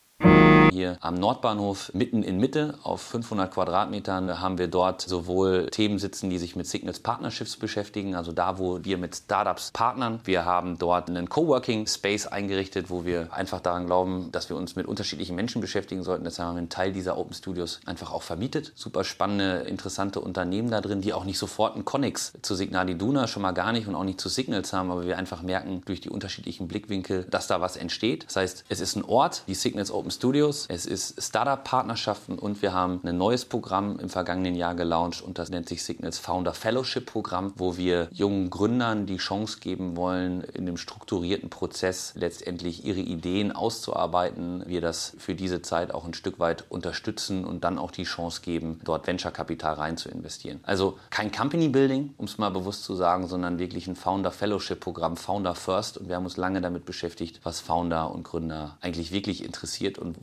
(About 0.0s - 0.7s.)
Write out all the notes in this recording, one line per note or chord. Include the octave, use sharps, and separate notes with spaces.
G#1 G#2 D#3 F#3 A#3 F4